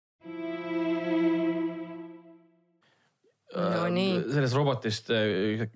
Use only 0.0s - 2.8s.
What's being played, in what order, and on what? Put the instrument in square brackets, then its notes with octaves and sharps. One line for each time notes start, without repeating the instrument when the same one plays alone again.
[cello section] F3 E4